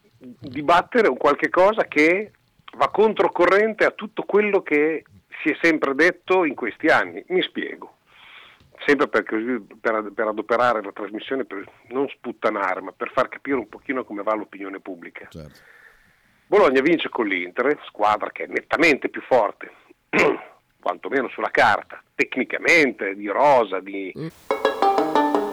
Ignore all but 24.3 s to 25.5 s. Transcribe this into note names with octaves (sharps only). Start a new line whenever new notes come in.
C#5
C#5
G4
D#3
D4
G#3